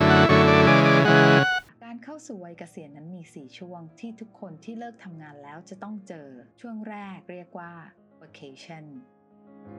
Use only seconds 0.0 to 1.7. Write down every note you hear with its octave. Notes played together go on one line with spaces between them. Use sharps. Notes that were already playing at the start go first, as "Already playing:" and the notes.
Already playing: F#2 D3 A3 E4
F#5
F#2 D3 A3 E4 C#5
D5
C#3 E3 G#3 D5
D5
C#3 E3 G#3 F#5